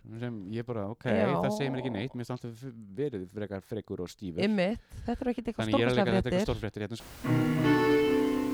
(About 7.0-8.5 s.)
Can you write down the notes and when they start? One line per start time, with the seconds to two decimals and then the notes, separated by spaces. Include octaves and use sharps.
7.24 B2 D#3
7.60 D4 F#4 A4
8.04 G2 C4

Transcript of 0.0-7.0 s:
sem ég bara, ok, Já. það segir mér ekki neitt mér finnst alltaf verið frekar frekur og stífur. Ymmit, þetta er ekki eitthvað Þannig ég er alveg að þetta er eitthvað stórfréttir hérna